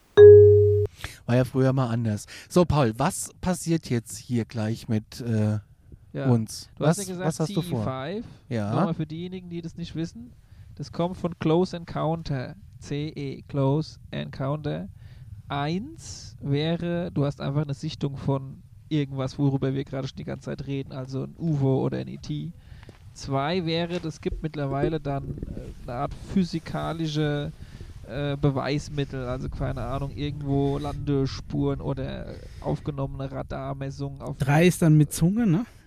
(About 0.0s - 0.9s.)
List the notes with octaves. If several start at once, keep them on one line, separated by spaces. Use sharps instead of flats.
G2 G#4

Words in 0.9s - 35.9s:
War ja früher mal anders. So, Paul, was passiert jetzt hier gleich mit äh, Ja. uns? Du was, hast ja gesagt, was hast du vor? CE5. Ja. Nochmal für diejenigen, die das nicht wissen. Das kommt von Close Encounter. CE, Close Encounter. Eins wäre, du hast einfach eine Sichtung von irgendwas, worüber wir gerade schon die ganze Zeit reden, also ein UFO oder ein ET. Zwei wäre, es gibt mittlerweile dann äh, eine Art physikalische äh, Beweismittel, also keine Ahnung, irgendwo Landespuren oder aufgenommene Radarmessungen auf Drei ist dann mit Zunge, ne?